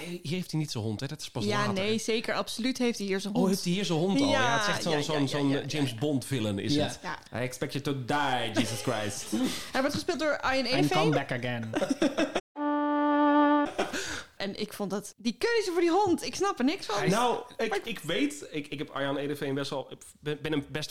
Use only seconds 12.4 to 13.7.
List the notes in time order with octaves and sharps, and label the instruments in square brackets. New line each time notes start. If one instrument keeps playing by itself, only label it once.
[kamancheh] D4